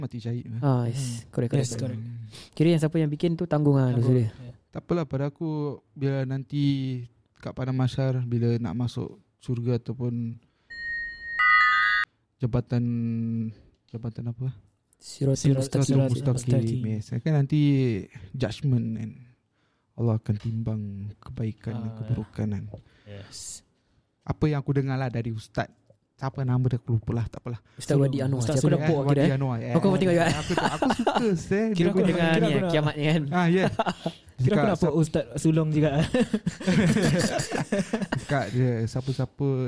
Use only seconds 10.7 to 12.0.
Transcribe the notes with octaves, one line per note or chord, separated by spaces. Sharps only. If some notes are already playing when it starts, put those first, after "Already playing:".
Already playing: A#6
D#6 F#6 B6
A#6
A6
G6
G#6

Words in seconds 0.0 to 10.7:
mati syahid Ah yes Hmm. Correct correct, Yes, correct. correct. Kira yang siapa yang bikin tu Tanggung lah dosa dia Ya. Tak apalah pada aku bila nanti kat padang mahsyar bila nak masuk syurga ataupun